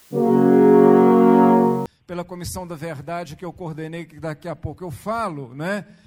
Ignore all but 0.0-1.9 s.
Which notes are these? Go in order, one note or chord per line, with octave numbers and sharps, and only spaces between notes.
C#3 F#3 A#3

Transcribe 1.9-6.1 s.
pela Comissão da Verdade, que eu coordenei, que daqui a pouco eu falo, né?